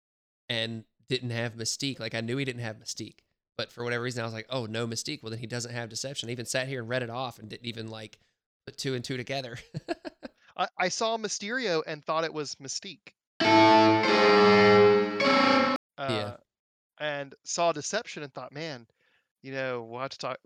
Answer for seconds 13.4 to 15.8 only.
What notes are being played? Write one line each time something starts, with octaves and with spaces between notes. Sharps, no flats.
E4 A4
G#4 C5
C4 C#5